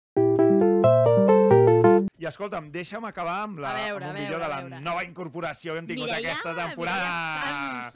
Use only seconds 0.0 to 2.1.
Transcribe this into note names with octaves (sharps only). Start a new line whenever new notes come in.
A#2 E4 G4
E4 G4
G3
F4 A4
A#2 C5 E5
A#4 D5
G3
A4 C5
A#2 G4 A#4
F4 A4
G3 F4 A4